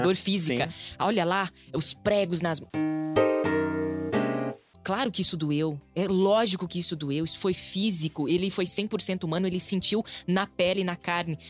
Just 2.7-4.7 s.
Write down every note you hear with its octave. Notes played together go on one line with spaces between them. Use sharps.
D#3
D#4 G4 A4 A#4 C5 D#5
F#2 D#3 A#4
C3 G#3 A#3 C#4 D4 G4